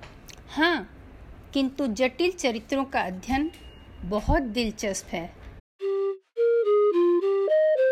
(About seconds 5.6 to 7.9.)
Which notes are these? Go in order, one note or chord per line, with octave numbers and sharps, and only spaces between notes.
G4
A#4
G#4
F4
G4
D#5
C5